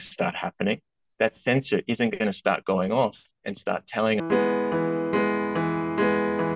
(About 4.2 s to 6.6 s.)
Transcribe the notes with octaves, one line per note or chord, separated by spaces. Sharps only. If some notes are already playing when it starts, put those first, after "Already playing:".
Already playing: E3
G#3 B3
E3
G#3 B3
E3
G#3 B3
E3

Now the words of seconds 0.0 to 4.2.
start happening, that sensor isn't going to start going off and start telling